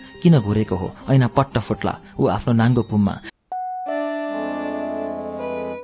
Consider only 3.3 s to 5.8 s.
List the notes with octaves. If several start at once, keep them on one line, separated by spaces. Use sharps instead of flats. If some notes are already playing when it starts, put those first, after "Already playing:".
F#5
D4 D5 E5
F2 G#3 A3
B4